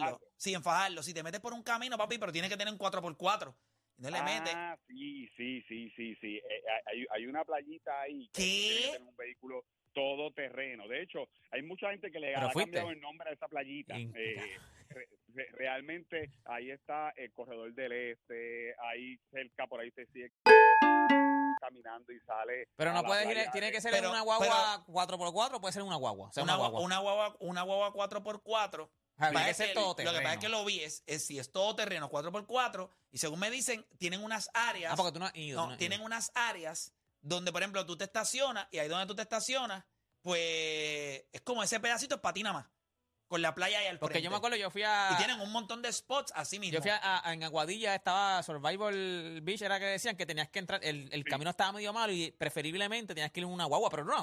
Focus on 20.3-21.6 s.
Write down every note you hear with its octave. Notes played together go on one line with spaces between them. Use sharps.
A4 B4 A5 G#6
D4 F4
C#4